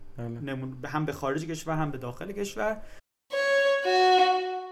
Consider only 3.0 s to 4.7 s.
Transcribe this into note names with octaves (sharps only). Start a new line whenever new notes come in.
C#5
F#4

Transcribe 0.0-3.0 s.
بله. نمون... هم به خارج کشور هم به داخل کشور.